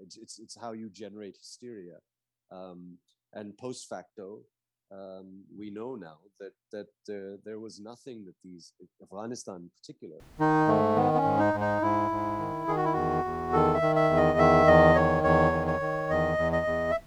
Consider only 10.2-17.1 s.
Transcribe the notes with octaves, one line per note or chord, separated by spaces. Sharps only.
D#3 D#4
G#2 A3
D#3 B3
B3
C#4
G#2
D#4
G#2
D#4
G#2 E4
G#2
D#3
D#3 G#4
F#4
E4
E2 F#4
E2
D#3 A4
E5
D#3
E5
E2
D#5
D#3 E5
E2 D#5
D#3 C#5
E2 C#5
D#3
C#5
D#3
E2 D#5
E2
D#5
E2
E5